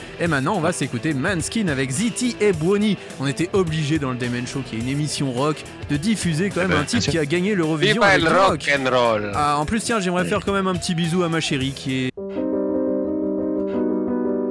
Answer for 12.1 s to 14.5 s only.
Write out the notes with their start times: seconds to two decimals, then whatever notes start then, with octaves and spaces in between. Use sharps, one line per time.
12.17 G3
12.36 C4 D#4
12.52 G3
12.69 D#4
12.74 C4
12.87 G3
13.04 C4 D#4
13.22 G3
13.38 C4 D#4
13.56 G3
13.73 B3 D#4 F#4
13.90 G3
14.08 B3 D#4 F#4
14.25 G3